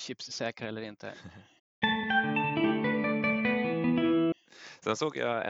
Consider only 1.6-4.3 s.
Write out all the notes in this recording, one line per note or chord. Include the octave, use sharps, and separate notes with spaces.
A3 A5
A3
G5
D3
A5
D3
E4
A3 G4
D3 B4
A3 D5
A3 D5
B3 B4
E3
B3
E4
E3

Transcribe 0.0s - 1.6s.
chipssäkra eller inte.